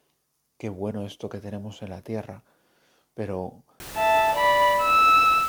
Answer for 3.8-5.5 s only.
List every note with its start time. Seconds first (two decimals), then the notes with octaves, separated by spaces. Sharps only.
3.97 E5 A5
4.36 D5 B5
4.83 E6